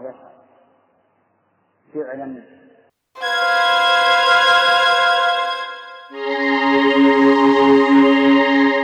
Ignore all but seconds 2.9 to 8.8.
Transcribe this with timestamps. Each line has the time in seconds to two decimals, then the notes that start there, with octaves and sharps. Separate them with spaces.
3.22 B4 C5 F5 G#6
6.08 C#4 G#4 A#5 C6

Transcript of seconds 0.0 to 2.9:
يفعل فعلا